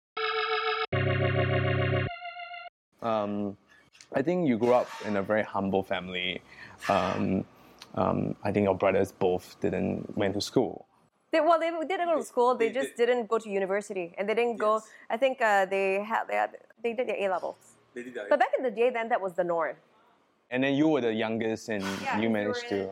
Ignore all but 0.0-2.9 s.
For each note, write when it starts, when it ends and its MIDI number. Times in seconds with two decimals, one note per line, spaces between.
0.17 0.85 69
0.17 0.85 78
0.17 0.85 87
0.17 0.85 88
0.17 0.85 92
0.92 2.07 43
0.92 2.07 48
0.92 2.07 66
0.92 2.07 73
0.92 2.07 75
0.92 2.07 77
2.07 2.68 77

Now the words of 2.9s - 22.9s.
Um, I think you grew up in a very humble family. Um, um, I think your brothers both didn't went to school. They, well, they didn't go to school. They, they just did. didn't go to university, and they didn't go. I think uh, they had they had they did their A levels. They did that. But back in the day, then that was the norm. And then you were the youngest, and Yeah, you managed to.